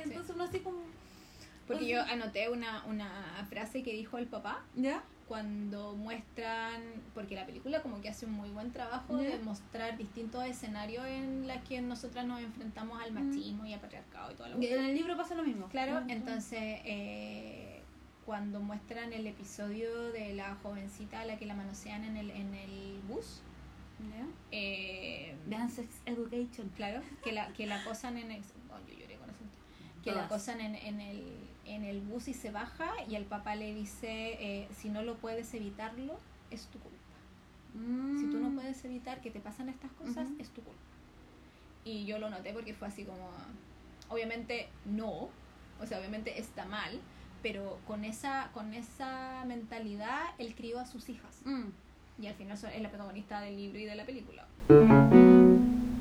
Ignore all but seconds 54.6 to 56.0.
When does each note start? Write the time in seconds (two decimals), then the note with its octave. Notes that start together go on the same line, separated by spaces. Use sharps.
54.70 D3
54.80 A3
54.90 C#3
55.11 F#3 B3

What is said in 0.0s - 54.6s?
Sí. Entonces uno así como... Porque yo anoté una, una frase que dijo el papá ¿Ya? cuando muestran, porque la película como que hace un muy buen trabajo Ya. de mostrar distintos escenarios en los que nosotras nos enfrentamos al machismo y al patriarcado y todo lo En el libro pasa lo mismo. Claro, Mm. entonces eh, cuando muestran el episodio de la jovencita a la que la manosean en el, en el bus, ¿Ya? eh, Sex Education. claro, que la, que la acosan en el... oh, yo lloré con eso. Que la acosan en, en, el, en el bus y se baja y el papá le dice, eh, si no lo puedes evitarlo, es tu culpa. Si tú no puedes evitar que te pasan estas cosas, Ujú. es tu culpa. Y yo lo noté porque fue así como, obviamente no, o sea, obviamente está mal, pero con esa, con esa mentalidad él crió a sus hijas. Mm. Y al final es la protagonista del libro y de la película.